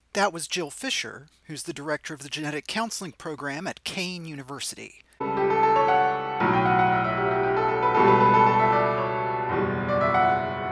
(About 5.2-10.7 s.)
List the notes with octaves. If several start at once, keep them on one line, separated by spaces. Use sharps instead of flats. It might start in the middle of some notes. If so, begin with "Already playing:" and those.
Already playing: C#2 C#3 G3 A4 B4
G4
A4
A4
C#5
F#5
B1 A2 F#3
G5
F#5
F#5
E5
E5
G4
G4
G4
A4
A4
B4
C#2 B2 G3 A4
B4
B4
A4
A4
E5
D5
C#5
F#1 E2 B2 G3
D5
E5
F#5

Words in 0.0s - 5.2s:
That was Jill Fisher, who's the director of the genetic counseling program at Kean University.